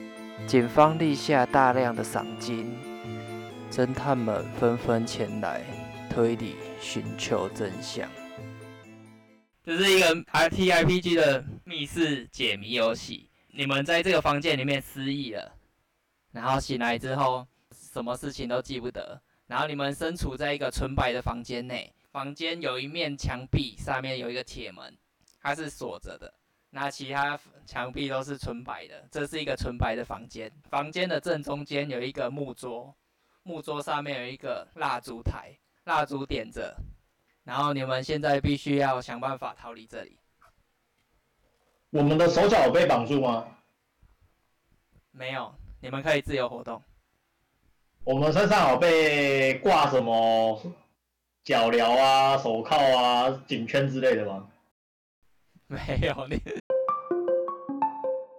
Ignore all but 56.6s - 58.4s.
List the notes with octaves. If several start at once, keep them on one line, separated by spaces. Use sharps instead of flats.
C5
D6
F4
C5
C#6
C#4
A5
C5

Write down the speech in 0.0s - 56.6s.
警方立下大量的赏金，侦探们纷纷前来推理，寻求真相。这是一个 R T I P G 的密室解谜游戏。你们在这个房间里面失忆了，然后醒来之后，什么事情都记不得。然后你们身处在一个纯白的房间内，房间有一面墙壁，上面有一个铁门，它是锁着的。那其他墙壁都是纯白的，这是一个纯白的房间。房间的正中间有一个木桌，木桌上面有一个蜡烛台，蜡烛点着。然后你们现在必须要想办法逃离这里。我们的手脚有被绑住吗？没有，你们可以自由活动。我们身上有被挂什么脚镣啊、手铐啊、颈圈之类的吗？没有，你